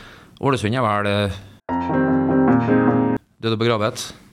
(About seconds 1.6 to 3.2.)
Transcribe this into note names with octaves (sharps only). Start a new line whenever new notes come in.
F2 A#5
D#3 G3 C4
F2
D#3 G3 C4
A#2
G#3 C4 D#4
A#2